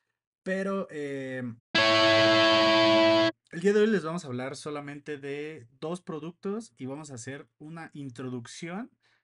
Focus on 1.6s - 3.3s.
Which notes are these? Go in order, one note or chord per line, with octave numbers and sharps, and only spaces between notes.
E4 C#5